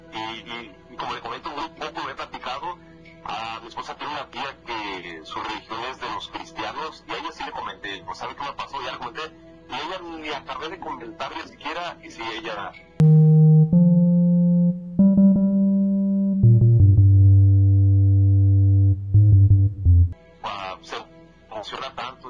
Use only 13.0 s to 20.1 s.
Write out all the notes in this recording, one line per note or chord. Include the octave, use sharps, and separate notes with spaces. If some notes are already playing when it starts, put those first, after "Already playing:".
Already playing: D#3
F3
G3
G3
G3
A#2
A#2
G2
G2
G#2
G2
G2
F2